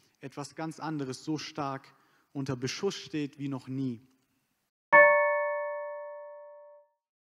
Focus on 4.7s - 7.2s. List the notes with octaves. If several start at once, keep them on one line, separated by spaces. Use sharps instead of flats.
D5 A#5 C#6 A6 C#7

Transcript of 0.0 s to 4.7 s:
etwas ganz anderes so stark unter Beschuss steht wie noch nie.